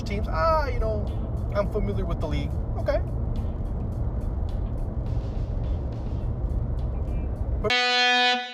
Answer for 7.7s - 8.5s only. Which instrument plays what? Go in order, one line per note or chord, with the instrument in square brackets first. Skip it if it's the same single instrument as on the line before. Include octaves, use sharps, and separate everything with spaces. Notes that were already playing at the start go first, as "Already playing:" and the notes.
Already playing: [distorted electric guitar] B3